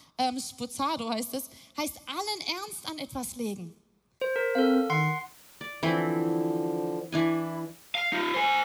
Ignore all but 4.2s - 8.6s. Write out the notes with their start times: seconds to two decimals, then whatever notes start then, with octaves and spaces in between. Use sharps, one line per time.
4.22 C5
4.36 A#4
4.55 C4 A4 F5
4.90 D#3 F#5 C6 C7
5.61 D5
5.83 D3 E3 F3 C4 E4
7.12 E3 D4 E4 G#5
7.95 F5
8.13 D#4 F4
8.34 C5 G#5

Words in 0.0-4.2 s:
ähm, spozado heißt es, heißt allen Ernst an etwas legen,